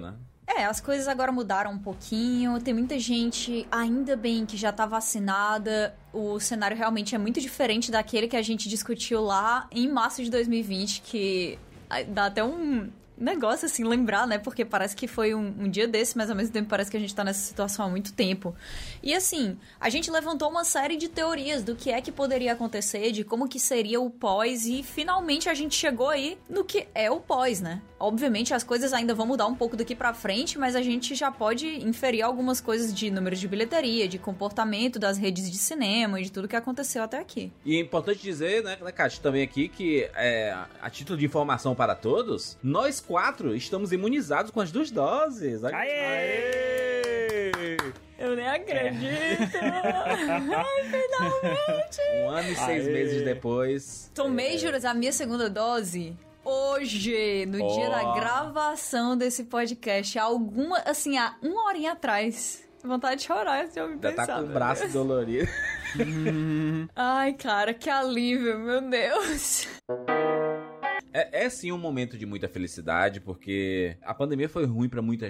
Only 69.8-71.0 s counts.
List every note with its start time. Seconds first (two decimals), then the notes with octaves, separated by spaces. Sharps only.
69.89 B2
70.08 D#3 B3 E4 G4
70.83 G4 C#5 G#5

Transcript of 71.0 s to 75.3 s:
É, é sim um momento de muita felicidade, porque a pandemia foi ruim para muita